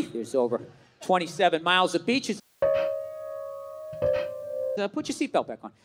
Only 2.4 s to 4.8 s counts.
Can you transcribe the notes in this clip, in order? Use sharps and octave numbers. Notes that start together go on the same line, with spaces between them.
C#5 D#5
C5 D5